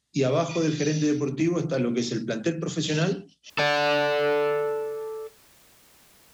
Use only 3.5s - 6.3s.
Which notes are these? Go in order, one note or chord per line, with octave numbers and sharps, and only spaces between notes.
A4 D5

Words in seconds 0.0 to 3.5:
Y abajo del gerente deportivo está lo que es el plantel profesional,